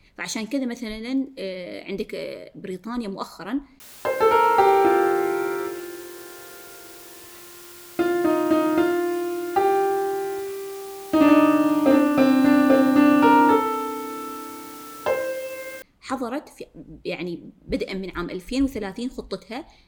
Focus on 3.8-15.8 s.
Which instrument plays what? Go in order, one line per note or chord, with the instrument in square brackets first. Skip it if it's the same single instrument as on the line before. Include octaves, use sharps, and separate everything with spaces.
[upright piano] C5
A4
A#4
G4
F4
F4
D#4
D#4
F4
G4
D#4
D4
D#4
C4
D4
C4
D4
C4
D4
A#4
A4
C5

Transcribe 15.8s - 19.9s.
حضرت في يعني بدءا من عام 2030 خطتها